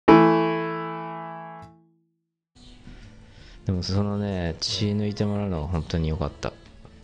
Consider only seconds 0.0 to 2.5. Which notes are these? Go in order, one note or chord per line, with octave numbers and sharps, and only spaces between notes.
E3 A3 E4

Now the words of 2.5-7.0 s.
でもそのね血抜いてもらうのが本当に良かった。